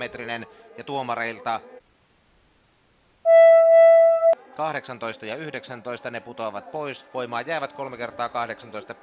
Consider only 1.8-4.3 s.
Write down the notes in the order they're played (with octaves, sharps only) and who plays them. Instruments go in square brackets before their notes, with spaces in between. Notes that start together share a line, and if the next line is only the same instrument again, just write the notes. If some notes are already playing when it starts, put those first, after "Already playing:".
[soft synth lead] E5